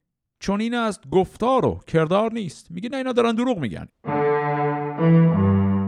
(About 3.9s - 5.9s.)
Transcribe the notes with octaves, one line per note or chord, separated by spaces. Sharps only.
D3
E3
G2